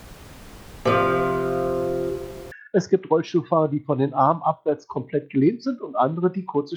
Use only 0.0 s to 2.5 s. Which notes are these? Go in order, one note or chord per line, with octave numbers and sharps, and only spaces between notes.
C3 F3 F5